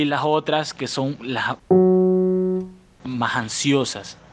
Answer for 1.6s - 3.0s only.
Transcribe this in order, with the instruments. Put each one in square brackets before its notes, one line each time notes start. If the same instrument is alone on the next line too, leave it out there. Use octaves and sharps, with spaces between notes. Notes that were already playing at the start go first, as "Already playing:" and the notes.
[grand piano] F#3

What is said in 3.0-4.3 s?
más ansiosas,